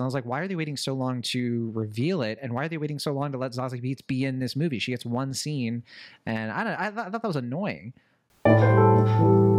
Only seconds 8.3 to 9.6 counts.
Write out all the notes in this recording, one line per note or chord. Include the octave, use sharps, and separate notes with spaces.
A2 D5
C5
G3
A4
A2
E3 G3